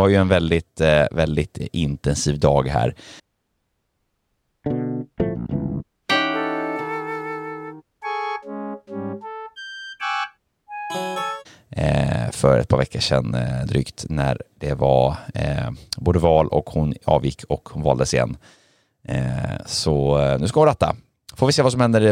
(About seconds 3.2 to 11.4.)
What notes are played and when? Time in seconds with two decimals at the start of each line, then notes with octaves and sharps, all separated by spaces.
4.66 B2 D3
5.20 G1 A2 F3 A3
5.35 A#1
5.49 G1 C#2 E3
6.09 E3 C#4 D#4 G4 F#5 G5
6.33 A4
6.79 D#3
8.03 G#4 A4 G#5 C#6
8.44 G#3 C#4
8.90 G#2 G3 C#4
9.22 A4
9.56 G6
10.00 G5 G#5 C#6 D6 E6 F#6
10.68 G#5
10.90 F#3 E4
11.16 A4 C#5